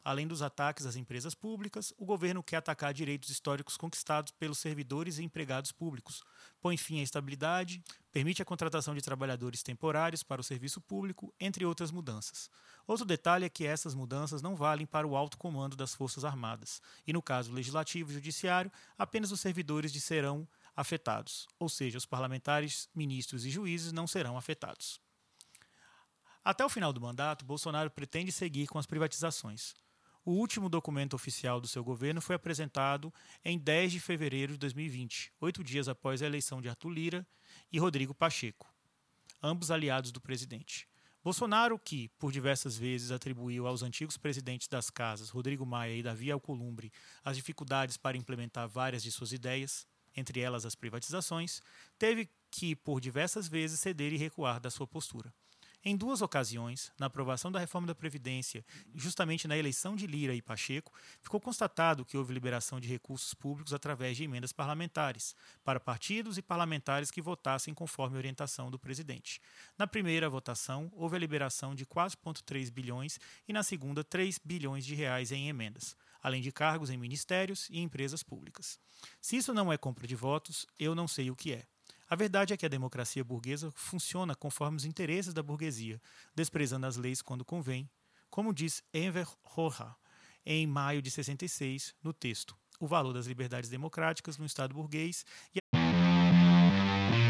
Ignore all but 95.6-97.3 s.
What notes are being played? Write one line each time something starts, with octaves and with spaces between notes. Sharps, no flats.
E2
F2
F2
G2
A#2